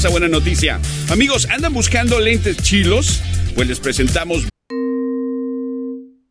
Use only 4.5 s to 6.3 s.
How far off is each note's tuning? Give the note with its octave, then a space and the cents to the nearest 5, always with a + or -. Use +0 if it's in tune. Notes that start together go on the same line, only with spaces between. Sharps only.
C4 -10 A#4 +0